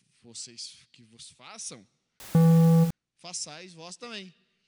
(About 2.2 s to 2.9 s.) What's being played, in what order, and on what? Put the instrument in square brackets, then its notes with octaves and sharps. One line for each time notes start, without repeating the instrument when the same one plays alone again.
[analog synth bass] E3